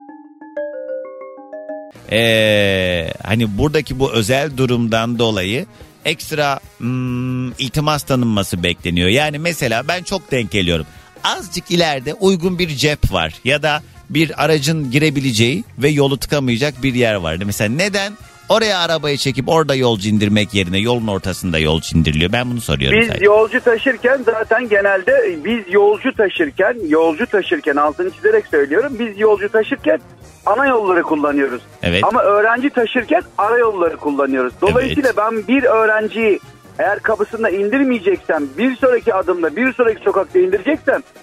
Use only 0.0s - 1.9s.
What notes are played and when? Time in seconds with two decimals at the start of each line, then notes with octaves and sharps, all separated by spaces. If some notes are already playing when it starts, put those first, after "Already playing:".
Already playing: D4
0.09 D#4
0.25 D#4
0.41 D#4
0.57 D#4 D5
0.73 C5
0.88 C5
1.05 G4
1.21 G4
1.37 D4
1.52 D4 D#5
1.69 D4 D#5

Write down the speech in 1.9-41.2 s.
ee, hani buradaki bu özel durumdan dolayı ekstra hmm, iltimas tanınması bekleniyor. Yani mesela ben çok denk geliyorum. Azıcık ileride uygun bir cep var ya da bir aracın girebileceği ve yolu tıkamayacak bir yer var. Mesela neden oraya arabayı çekip orada yolcu indirmek yerine yolun ortasında yolcu indiriliyor? Ben bunu soruyorum Biz sadece. yolcu taşırken zaten genelde biz yolcu taşırken yolcu taşırken altını çizerek söylüyorum biz yolcu taşırken ana yolları kullanıyoruz. Evet. Ama öğrenci taşırken ara yolları kullanıyoruz. Dolayısıyla ben bir öğrenciyi eğer kapısında indirmeyeceksem bir sonraki adımda bir sonraki sokakta indireceksem